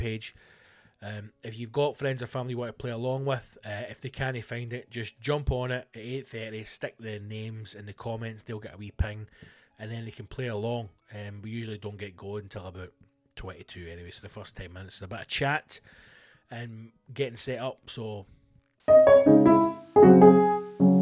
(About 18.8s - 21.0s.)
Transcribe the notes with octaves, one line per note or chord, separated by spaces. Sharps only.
D#5
C#5
C#3 G#3 C#4 D#4
E4
G#4
C#3 F#3 C4 F#4
G#4
C#3 F#3 C#4